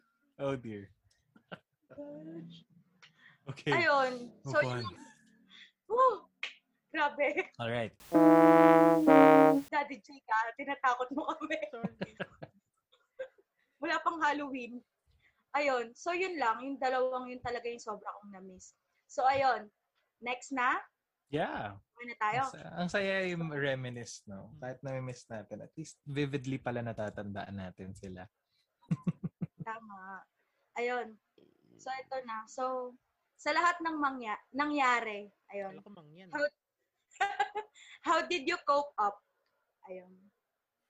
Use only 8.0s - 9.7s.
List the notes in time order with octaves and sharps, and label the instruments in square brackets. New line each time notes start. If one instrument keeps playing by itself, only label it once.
[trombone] E3 [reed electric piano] D#4
[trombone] D#3 [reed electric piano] C#4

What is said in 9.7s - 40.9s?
Daddy J ka, tinatakot mo kami. Sorry. Wala pang Halloween. Ayun. So, yun lang. Yung dalawang yun talaga yung sobra kong na-miss. So, ayun. Next na. Yeah. Ano na tayo? Ang, ang saya yung reminisce, no? Kahit na-miss natin, at least vividly pala natatandaan natin sila. Tama. Ayun. So, ito na. So, sa lahat ng mangya, nangyari, ayun. Ko mang yan. How, how did you cope up? Ayun.